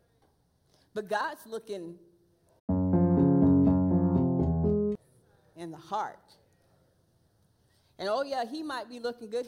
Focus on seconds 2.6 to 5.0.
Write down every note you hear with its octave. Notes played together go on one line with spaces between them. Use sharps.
F#2
F3
C#3
F#2
F#2
F3
C3
E2
G#3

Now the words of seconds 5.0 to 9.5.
in the heart. And oh, yeah, he might be looking good.